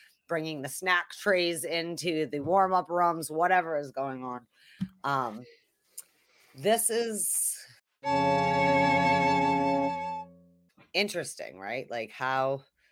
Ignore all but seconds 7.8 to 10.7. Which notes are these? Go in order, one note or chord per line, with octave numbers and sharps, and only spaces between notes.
F2 C#3 C#4 C#5 A5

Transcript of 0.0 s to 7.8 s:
bringing the snack trays into the warm up rooms, whatever is going on. Um, this is